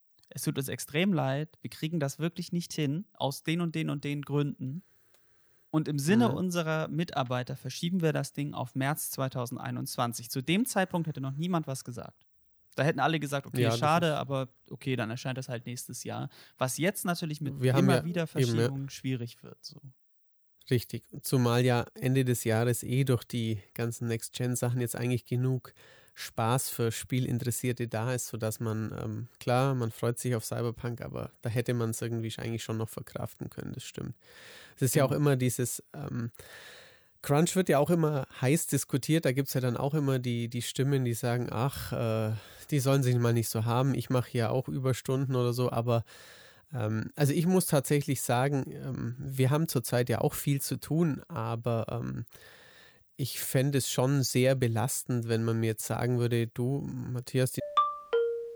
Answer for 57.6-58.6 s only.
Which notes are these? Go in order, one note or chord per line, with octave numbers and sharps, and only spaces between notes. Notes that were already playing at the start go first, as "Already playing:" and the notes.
Already playing: D5
D6
A#4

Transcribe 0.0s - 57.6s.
es tut uns extrem leid, wir kriegen das wirklich nicht hin, aus den und den und den Gründen. Und im Sinne mhm. unserer Mitarbeiter verschieben wir das Ding auf März 2021. Zu dem Zeitpunkt hätte noch niemand was gesagt. Da hätten alle gesagt, okay, ja, schade, aber okay, dann erscheint das halt nächstes Jahr. Was jetzt natürlich mit wir immer ja wieder Verschiebungen schwierig wird. So. Richtig. Zumal ja Ende des Jahres eh durch die ganzen Next-Gen-Sachen jetzt eigentlich genug Spaß für Spielinteressierte da ist, sodass man, ähm, klar, man freut sich auf Cyberpunk, aber da hätte man es irgendwie eigentlich schon noch verkraften können, das stimmt. Es ist ja auch immer dieses, ähm, Crunch wird ja auch immer heiß diskutiert, da gibt's ja dann auch immer die, die Stimmen, die sagen, ach, äh, die sollen sich mal nicht so haben, ich mache ja auch Überstunden oder so, aber also ich muss tatsächlich sagen, ähm, wir haben zurzeit ja auch viel zu tun, aber ähm, ich fände es schon sehr belastend, wenn man mir jetzt sagen würde, du, Matthias, die